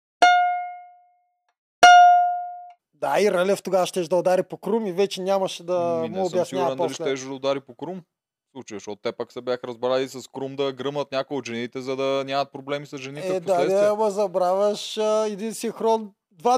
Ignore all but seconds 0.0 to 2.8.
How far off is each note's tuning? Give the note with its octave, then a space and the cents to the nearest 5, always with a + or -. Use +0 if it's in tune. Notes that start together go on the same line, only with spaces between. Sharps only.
F5 +40
F5 +30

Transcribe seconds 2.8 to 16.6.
Да, и Рълев тогава ще да удари по Крум и вече нямаше да Ми, му не съм обяснява сигурен дали ще да удари по Крум. В случая, защото те пак се бяха разбрали с Крум да гръмнат някои от жените, за да нямат проблеми с жените Е, да, да, ама забравяш а, един синхрон два,